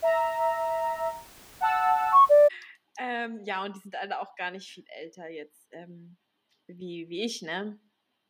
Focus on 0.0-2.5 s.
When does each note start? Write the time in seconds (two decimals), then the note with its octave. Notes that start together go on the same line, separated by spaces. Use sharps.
0.02 E5 A#5
1.61 F#5 A5 E6
2.12 C#6
2.29 D5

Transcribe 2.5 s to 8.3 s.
Ähm, ja, und die sind alle auch gar nicht viel älter jetzt ähm, wie, wie ich, ne?